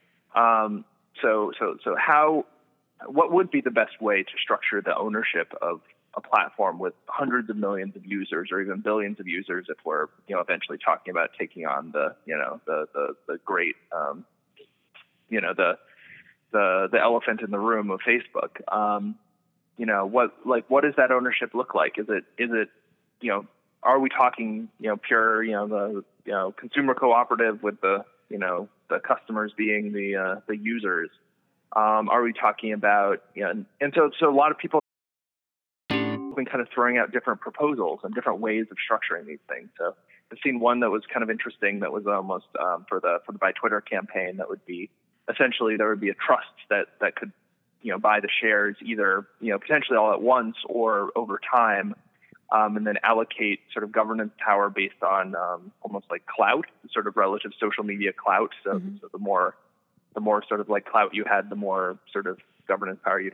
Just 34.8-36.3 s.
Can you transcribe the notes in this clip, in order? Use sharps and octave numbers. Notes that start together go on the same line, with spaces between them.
A2 C#4 D4 G4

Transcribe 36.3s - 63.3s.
have been kind of throwing out different proposals and different ways of structuring these things. So I've seen one that was kind of interesting that was almost um, for the for the Buy Twitter campaign that would be essentially there would be a trust that that could you know buy the shares either you know potentially all at once or over time, um, and then allocate sort of governance power based on um, almost like clout, sort of relative social media clout. So, mm-hmm. so the more the more sort of like clout you had, the more sort of governance power you'd